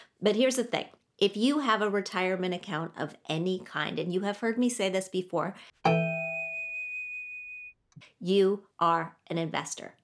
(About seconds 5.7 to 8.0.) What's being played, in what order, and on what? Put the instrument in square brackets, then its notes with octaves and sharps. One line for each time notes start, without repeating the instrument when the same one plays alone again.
[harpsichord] E3 A3 [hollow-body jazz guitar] E5 G5 [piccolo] D#7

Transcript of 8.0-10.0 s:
you are an investor.